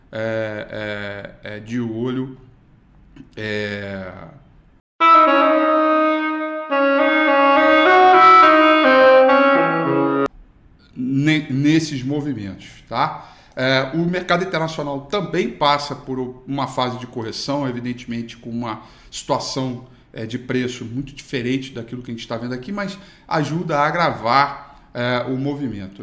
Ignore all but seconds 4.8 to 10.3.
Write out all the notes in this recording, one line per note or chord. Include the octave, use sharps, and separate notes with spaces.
E4
D#4
C#4
D#4
C#4
D#4
C#4
D#4
F#4
E4
D#4
C4
C#4
E3
C#3